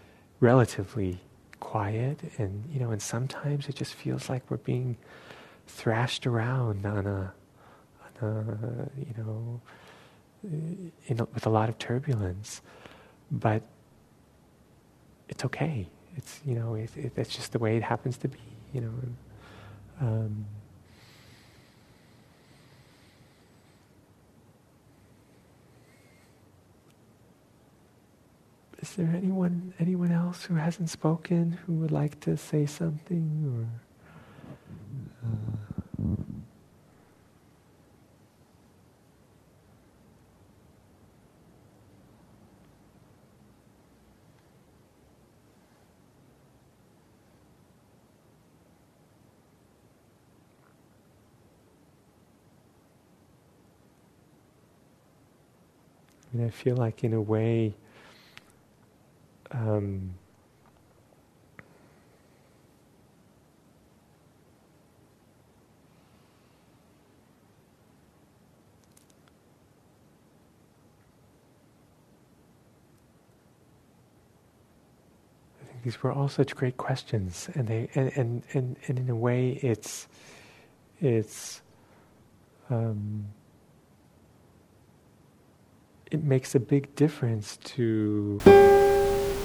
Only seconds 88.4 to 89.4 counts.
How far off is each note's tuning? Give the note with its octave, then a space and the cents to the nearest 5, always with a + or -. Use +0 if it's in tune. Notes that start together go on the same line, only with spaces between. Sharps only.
G4 +25 C#5 +5